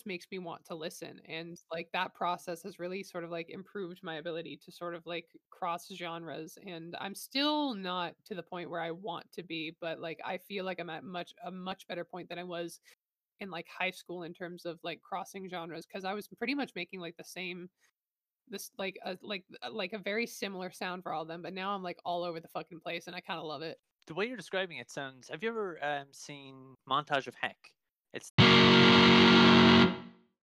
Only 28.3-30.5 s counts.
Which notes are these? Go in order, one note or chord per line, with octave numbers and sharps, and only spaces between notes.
F#3 A#3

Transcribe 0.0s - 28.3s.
makes me want to listen? And like that process has really sort of like improved my ability to sort of like cross genres and I'm still not to the point where I want to be, but like I feel like I'm at much a much better point than I was in like high school in terms of like crossing genres because I was pretty much making like the same this like a like like a very similar sound for all of them, but now I'm like all over the fucking place and I kind of love it. the way you're describing it sounds have you ever um, seen montage of heck it's